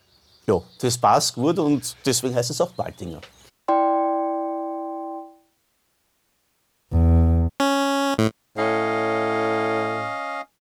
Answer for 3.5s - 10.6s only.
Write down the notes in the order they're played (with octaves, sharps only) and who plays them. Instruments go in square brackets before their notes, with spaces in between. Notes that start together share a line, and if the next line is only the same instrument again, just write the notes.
[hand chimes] E4 D5 G5 C6
[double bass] E2
[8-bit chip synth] C#4
A2
[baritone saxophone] A2 [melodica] C#4 D#5 F5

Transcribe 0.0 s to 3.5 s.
ja, das passt gut und deswegen heißt es auch Gewaltinger.